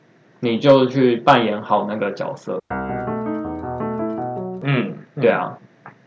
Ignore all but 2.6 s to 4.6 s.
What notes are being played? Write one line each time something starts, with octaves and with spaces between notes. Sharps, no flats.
C2
B2
A3
D#4
E2
B2
A3
E4
B2
F#3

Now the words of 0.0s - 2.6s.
你就去扮演好那个角色。